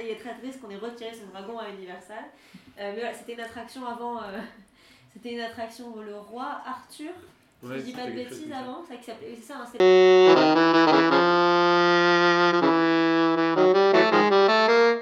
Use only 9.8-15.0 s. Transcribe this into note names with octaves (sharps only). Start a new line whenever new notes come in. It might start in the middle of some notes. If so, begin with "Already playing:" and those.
Already playing: F#3
E3
C3 D#3
E3
E3
D#3
C#3 E3
C#3 F3
F3
C#3 E3
E3
D#3 F#3
G3
E3 F#3 A3
D#3 F3 G#3
G3
A3
A#3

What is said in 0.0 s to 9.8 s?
il est très triste qu'on ait retiré son dragon à Universal. Euh, mais voilà, c'était une attraction avant, euh, c'était une attraction le roi Arthur, si Ouais, je dis pas de bêtises avant, ça qui s'appelait- c'est ça, hein, le